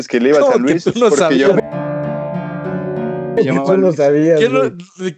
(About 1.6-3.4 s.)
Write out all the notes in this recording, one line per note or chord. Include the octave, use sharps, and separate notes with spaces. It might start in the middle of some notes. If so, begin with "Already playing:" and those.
Already playing: D2
D3 F3 D4
D2 F4
D3 F3
F#2 F#4
F3 A#3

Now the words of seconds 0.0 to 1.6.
es que le iba a ¿Cómo San que Luis tú no porque sabías? yo ¿Cómo